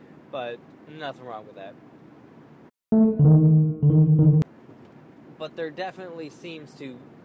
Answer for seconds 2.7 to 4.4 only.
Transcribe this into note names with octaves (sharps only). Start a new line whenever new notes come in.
A3
D3
D#3
D3
D#3
D#3
D3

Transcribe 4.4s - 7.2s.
But there definitely seems to